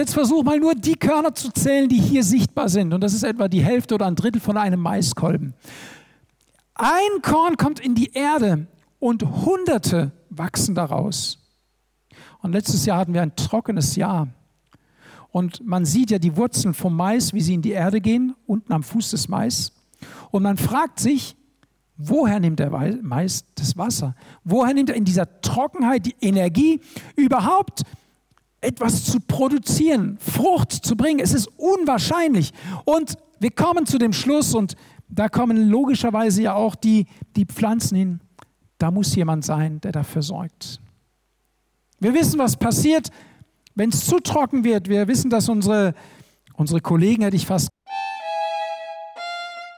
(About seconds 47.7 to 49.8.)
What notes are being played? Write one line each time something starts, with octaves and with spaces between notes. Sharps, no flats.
G5 A5
E5 G#5
F5